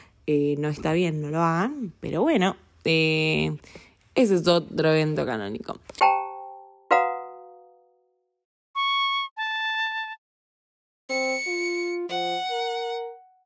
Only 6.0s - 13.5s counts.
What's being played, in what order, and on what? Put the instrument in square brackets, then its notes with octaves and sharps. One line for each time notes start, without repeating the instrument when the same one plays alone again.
[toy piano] G4 C5 G5 A5 A#5
F#4 B4 F5 F#5 A#5 D#6
[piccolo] C#6
A5
[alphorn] C4 [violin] C#7
[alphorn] F4
[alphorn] F3 [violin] F#5
[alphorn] A#4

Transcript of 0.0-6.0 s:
Eh, no está bien, no lo hagan, pero bueno, eh, ese es otro evento canónico.